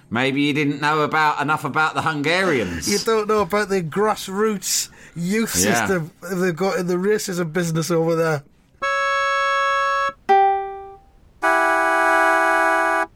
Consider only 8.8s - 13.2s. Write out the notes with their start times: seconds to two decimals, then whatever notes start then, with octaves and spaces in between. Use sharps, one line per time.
8.83 C#5 C#6 E6
10.29 G4
11.43 E4 G4 F#5 G#5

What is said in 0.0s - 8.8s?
Maybe you didn't know about enough about the Hungarians. You don't know about the grassroots youth Yeah. system they've got in the racism business over there.